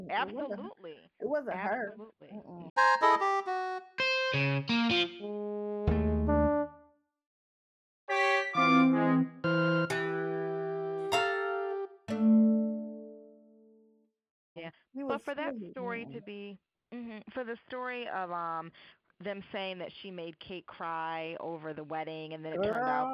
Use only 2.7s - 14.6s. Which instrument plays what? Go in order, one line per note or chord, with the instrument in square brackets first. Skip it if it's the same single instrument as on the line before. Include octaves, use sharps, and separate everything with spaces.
[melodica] C5 G#5 A#5
E4 G#4 A4 D#5
G4
F#4
[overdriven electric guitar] C5
C#3
A#3
F3
[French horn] G#3
[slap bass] D#2 A3
[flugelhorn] D4
[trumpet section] G4 C#5 [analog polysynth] B6
[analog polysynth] E3 C4 [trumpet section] F4 D6
[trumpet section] G#3
[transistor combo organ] E3 C5 F6
[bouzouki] E3 [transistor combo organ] G4
[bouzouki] A4 F5 A#5
[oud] A3 D4